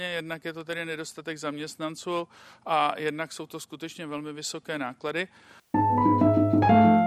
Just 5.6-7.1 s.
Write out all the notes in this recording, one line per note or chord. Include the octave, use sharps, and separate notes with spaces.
G#2 A5
B3
B5
G#2
G#2 E5
G#2
G#2
G#5
A3 F5
F3